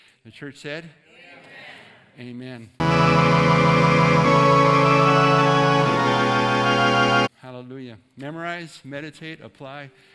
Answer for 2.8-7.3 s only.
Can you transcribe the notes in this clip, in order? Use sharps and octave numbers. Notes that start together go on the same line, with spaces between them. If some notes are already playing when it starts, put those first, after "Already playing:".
Already playing: E2 C#3 E3 G#3 B3
D5 E5
C5 D5
C5 D5
C#3 E3 A3 C#4 B4 C#5
B4 C#5
C5 D5
D5 E5
E5 F#5
A5
F#5 G#5
B2 G#3 C#4 F4 A5
A#5
G5 A5
G5 A5
F5 G5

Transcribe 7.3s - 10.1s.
Hallelujah. Memorize, meditate, apply,